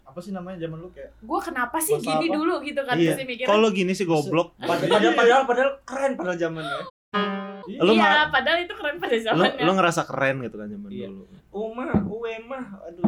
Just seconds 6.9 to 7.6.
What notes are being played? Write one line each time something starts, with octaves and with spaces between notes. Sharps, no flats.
G3 G#3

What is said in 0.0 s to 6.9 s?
apa sih namanya zaman lu kayak Gue kenapa sih Masa gini apa? dulu gitu kan Iya. pasti mikir. Kalau gini sih goblok. Padahal, padahal, padahal, padahal keren pada zamannya.